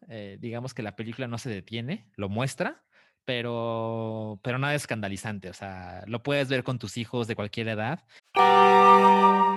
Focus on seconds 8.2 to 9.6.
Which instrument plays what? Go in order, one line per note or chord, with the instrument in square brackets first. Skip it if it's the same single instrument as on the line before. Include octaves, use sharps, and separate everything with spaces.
[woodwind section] B2 D6 [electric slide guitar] G3 G5 [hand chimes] G4 F#5 [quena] A#5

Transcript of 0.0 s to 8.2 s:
Eh, digamos que la película no se detiene, lo muestra, pero, pero nada escandalizante. O sea, lo puedes ver con tus hijos de cualquier edad.